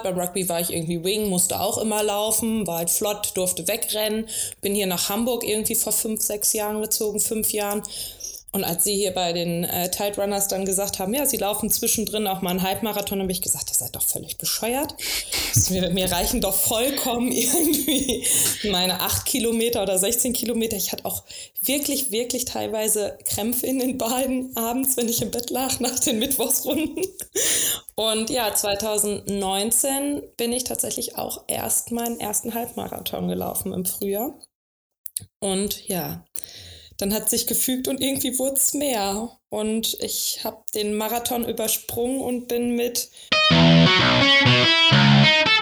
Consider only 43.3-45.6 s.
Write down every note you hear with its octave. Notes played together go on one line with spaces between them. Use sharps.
D#5
E2
F#3
B1
C#4
B2
E4
C#2
D#4
A4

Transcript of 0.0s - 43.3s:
Beim Rugby war ich irgendwie Wing, musste auch immer laufen, war halt flott, durfte wegrennen. Bin hier nach Hamburg irgendwie vor fünf, sechs Jahren gezogen, fünf Jahren. Und als sie hier bei den äh, Tide Runners dann gesagt haben, ja, sie laufen zwischendrin auch mal einen Halbmarathon, habe ich gesagt, ihr seid doch völlig bescheuert. mir, mir reichen doch vollkommen irgendwie meine acht Kilometer oder 16 Kilometer. Ich hatte auch wirklich, wirklich teilweise Krämpfe in den Beinen abends, wenn ich im Bett lag nach den Mittwochsrunden. Und ja, 2019 bin ich tatsächlich auch erst meinen ersten Halbmarathon gelaufen im Frühjahr. Und ja, dann hat sich gefügt und irgendwie wurde es mehr. Und ich habe den Marathon übersprungen und bin mit